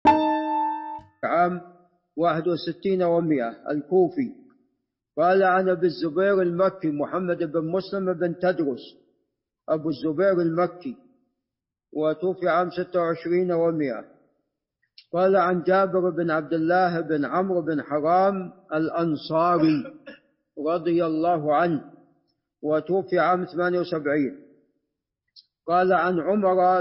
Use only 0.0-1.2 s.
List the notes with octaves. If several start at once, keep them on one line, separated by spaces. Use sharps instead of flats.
D#4 A5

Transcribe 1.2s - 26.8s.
عام واحد وستين ومئة الكوفي. قال عن أبي الزبير المكي محمد بن مسلم بن تدرس أبو الزبير المكي وتوفي عام ستة وعشرين ومئة. قال عن جابر بن عبد الله بن عمرو بن حرام الأنصاري رضي الله عنه وتوفي عام 78 قال عن عمر